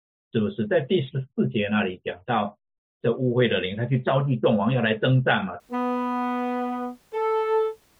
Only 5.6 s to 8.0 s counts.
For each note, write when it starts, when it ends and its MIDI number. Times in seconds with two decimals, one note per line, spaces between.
5.72 6.89 59
7.13 7.68 69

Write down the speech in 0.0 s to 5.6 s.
是不是在第十四节那里讲到这污秽的灵，他去召集众王要来征战嘛？